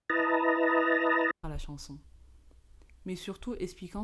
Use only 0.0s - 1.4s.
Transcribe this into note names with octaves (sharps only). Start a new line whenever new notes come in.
E4 B4 D#5 A5 A#5